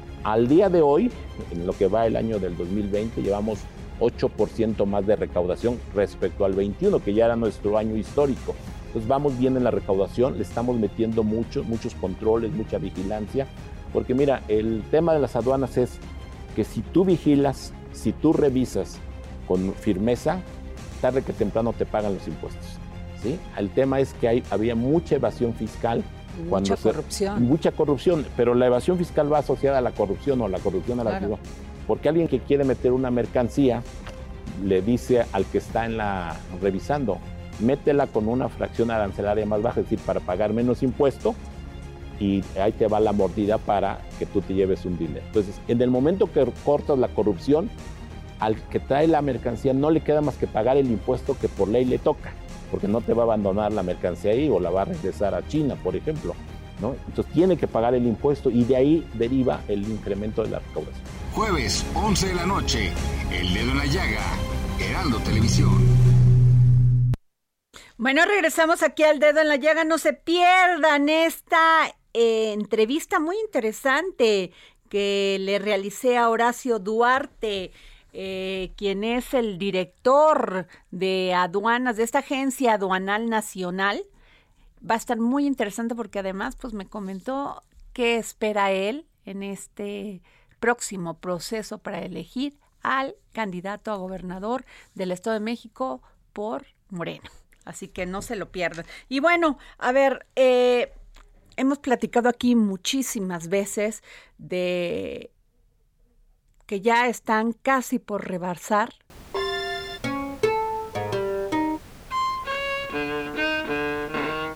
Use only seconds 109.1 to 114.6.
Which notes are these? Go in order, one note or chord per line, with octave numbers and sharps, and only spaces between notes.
G4 F5 C6 A6
C#4
A4
G#2
G3
D#4
C6
C#5
D3
D#4
D3
D#3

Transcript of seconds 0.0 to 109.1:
Al día de hoy, en lo que va el año del 2020, llevamos 8% más de recaudación respecto al 21, que ya era nuestro año histórico. Entonces vamos bien en la recaudación, le estamos metiendo mucho, muchos controles, mucha vigilancia, porque mira, el tema de las aduanas es que si tú vigilas, si tú revisas con firmeza, tarde que temprano te pagan los impuestos. ¿sí? El tema es que hay, había mucha evasión fiscal. Cuando mucha se- corrupción. Mucha corrupción, pero la evasión fiscal va asociada a la corrupción o la corrupción a la Claro. Porque alguien que quiere meter una mercancía le dice al que está en la revisando, métela con una fracción arancelaria más baja, es decir, para pagar menos impuesto y ahí te va la mordida para que tú te lleves un dinero. Entonces, en el momento que cortas la corrupción, al que trae la mercancía no le queda más que pagar el impuesto que por ley le toca, porque no te va a abandonar la mercancía ahí o la va a regresar a China, por ejemplo. ¿no? Entonces tiene que pagar el impuesto y de ahí deriva el incremento de la recaudación. Jueves, 11 de la noche, El Dedo en la Llaga, Heraldo Televisión. Bueno, regresamos aquí al dedo en la llaga. No se pierdan esta eh, entrevista muy interesante que le realicé a Horacio Duarte, eh, quien es el director de aduanas de esta agencia aduanal nacional. Va a estar muy interesante porque además pues me comentó qué espera él en este próximo proceso para elegir al candidato a gobernador del Estado de México por Moreno. Así que no se lo pierdan. Y bueno, a ver, eh, hemos platicado aquí muchísimas veces de que ya están casi por rebasar